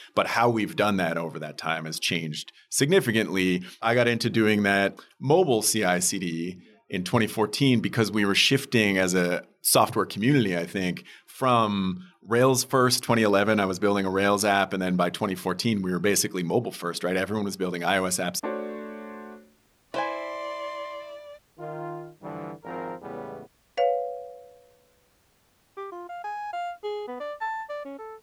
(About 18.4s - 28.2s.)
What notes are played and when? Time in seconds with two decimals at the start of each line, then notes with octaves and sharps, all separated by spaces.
18.43 A3 D4 F#4 C5 C#5
19.94 E4 B4 C5 D5 G#5 C6
21.58 D#3 F4
22.21 G2 D3 E3 F3 G3
22.64 G#1 F3 C4 A#4
23.02 E2 A2 C#3 G3 G#3 B3
23.77 B4 C#5 F5
25.77 G4
25.92 F4
26.09 F5
26.24 G#5
26.53 F5
26.83 G#4
27.08 B3
27.20 D5
27.41 A5
27.69 D5
27.85 C#4
27.98 A4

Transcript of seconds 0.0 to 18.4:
But how we've done that over that time has changed significantly. I got into doing that mobile CI CD in 2014 because we were shifting as a software community, I think, from Rails first 2011 I was building a Rails app and then by 2014 we were basically mobile first right everyone was building iOS apps